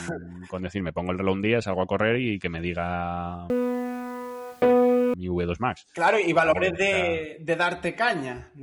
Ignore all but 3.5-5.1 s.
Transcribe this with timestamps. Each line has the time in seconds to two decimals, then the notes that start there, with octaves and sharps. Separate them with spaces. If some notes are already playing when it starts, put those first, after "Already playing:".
Already playing: B3
4.62 B3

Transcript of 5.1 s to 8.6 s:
mi V2 Max. Claro, y valores de, darte caña.